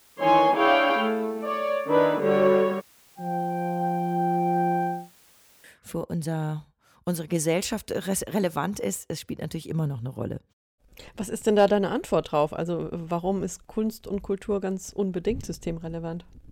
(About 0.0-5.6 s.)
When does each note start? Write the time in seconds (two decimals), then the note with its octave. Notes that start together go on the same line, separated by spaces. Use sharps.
0.19 D#3 E3 C#5 G#5 C6
0.54 D4 E4 G#4 C#5 F5 G5
0.98 A3
1.43 C#5 D5
1.87 D#3 D4 E4 B4
2.20 D3 G3 F#4 C#5
3.19 F3 G5